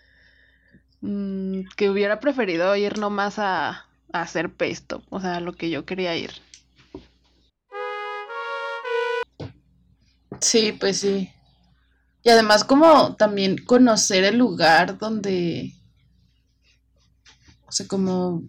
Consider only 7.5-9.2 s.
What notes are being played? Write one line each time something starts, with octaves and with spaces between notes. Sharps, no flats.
G#4 B4
A#4 C#5
A#4 B4